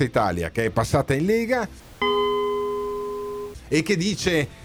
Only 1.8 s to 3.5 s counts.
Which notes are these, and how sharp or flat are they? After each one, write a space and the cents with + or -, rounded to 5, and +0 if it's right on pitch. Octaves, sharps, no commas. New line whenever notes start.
B3 +0 G#4 -15 C6 -40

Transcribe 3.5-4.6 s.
e che dice